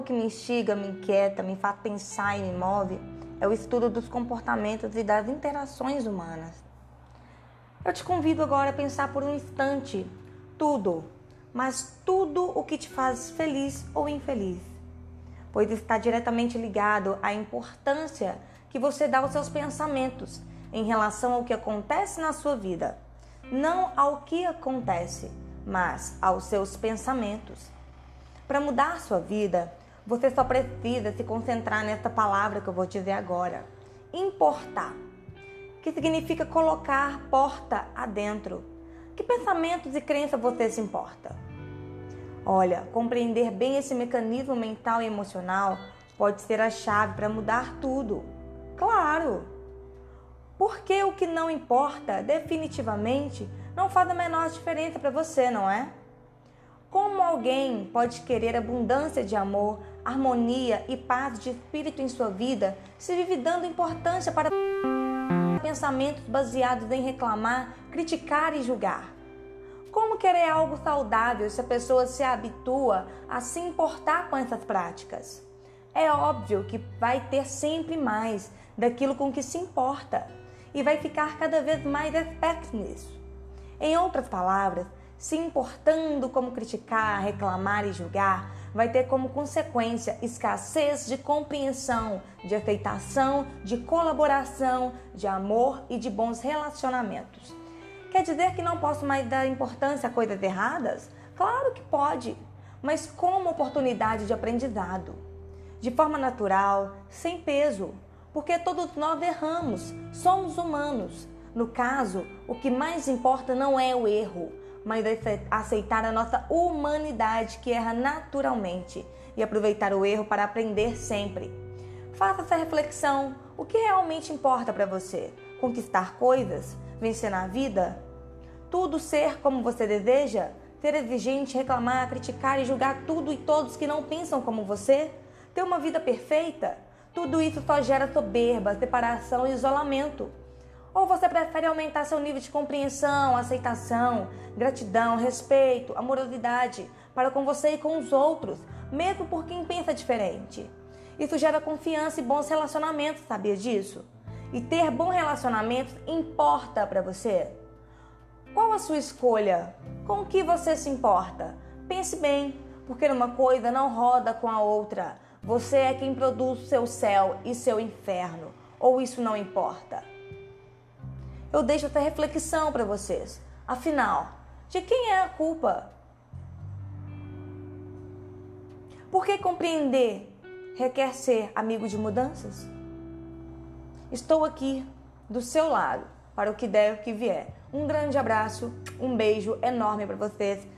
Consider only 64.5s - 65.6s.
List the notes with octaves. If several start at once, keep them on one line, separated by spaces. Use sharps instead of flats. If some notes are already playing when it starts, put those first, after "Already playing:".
Already playing: G4
C4
F3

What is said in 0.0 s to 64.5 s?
que me instiga, me inquieta, me faz pensar e me move, é o estudo dos comportamentos e das interações humanas. Eu te convido agora a pensar por um instante tudo, mas tudo o que te faz feliz ou infeliz, pois está diretamente ligado à importância que você dá aos seus pensamentos em relação ao que acontece na sua vida, não ao que acontece mas aos seus pensamentos. Para mudar sua vida, você só precisa se concentrar nessa palavra que eu vou dizer agora: importar, que significa colocar porta adentro. Que pensamentos e crenças você se importa? Olha, compreender bem esse mecanismo mental e emocional pode ser a chave para mudar tudo. Claro! Porque o que não importa definitivamente não faz a menor diferença para você, não é? Como alguém pode querer abundância de amor, harmonia e paz de espírito em sua vida se vive dando importância para